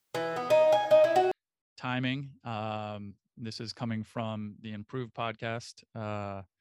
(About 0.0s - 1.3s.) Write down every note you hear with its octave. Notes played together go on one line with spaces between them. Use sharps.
E3
B3
D#4
G#5
D#4
E4
F#4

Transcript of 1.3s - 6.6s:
timing. Um, this is coming from the Improved podcast uh,